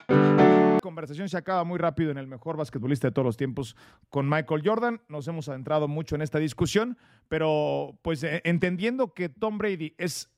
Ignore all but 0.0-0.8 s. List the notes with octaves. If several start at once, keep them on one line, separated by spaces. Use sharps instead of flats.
D3 G3 B3
F#3 A3 D4 F#4 A4